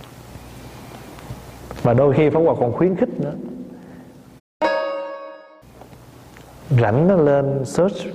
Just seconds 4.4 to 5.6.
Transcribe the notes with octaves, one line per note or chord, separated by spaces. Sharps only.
D#4 C#5